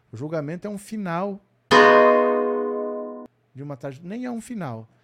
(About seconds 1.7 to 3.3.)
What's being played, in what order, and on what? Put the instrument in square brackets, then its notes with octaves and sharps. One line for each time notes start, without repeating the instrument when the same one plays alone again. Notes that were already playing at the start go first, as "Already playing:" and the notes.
[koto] G#3 B3 D#4 F4 F#4 G#4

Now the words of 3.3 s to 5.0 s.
de uma tarde. Nem é um final,